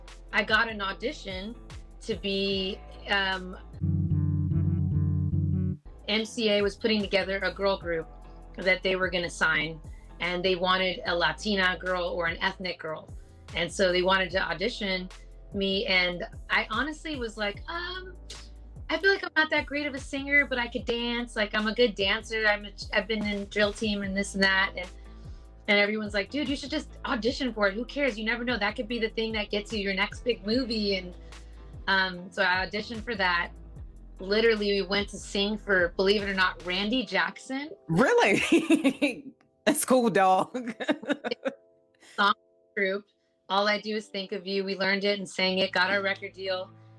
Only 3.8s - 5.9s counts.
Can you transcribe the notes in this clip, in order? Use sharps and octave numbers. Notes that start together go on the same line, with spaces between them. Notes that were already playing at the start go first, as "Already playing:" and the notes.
Already playing: F#2 D3 E3
F#2 D3
F#2 D3 E3
E3
D3
F#2 D3 E3
F#2 D3 E3
F#3